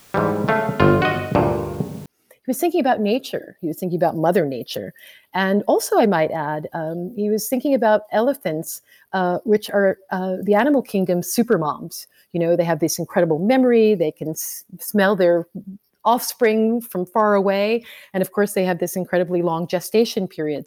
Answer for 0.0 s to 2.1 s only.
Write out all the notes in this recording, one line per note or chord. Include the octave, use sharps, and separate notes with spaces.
G#2 E3 G3
C#3 A3 F5
G1 F4
F#4 D#5
D2 G2 A#2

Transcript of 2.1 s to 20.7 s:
He was thinking about nature. He was thinking about Mother Nature. And also, I might add, um, he was thinking about elephants, uh, which are uh, the animal kingdom's supermoms. You know, they have this incredible memory, they can s- smell their offspring from far away. And of course, they have this incredibly long gestation period.